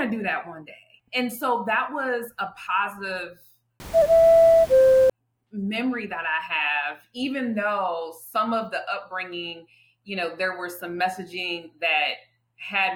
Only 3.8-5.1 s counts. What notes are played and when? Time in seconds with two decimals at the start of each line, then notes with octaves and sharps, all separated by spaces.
3.94 E5
4.02 D5
4.08 E5
4.70 C5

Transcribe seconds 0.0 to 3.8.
to do that one day. And so that was a positive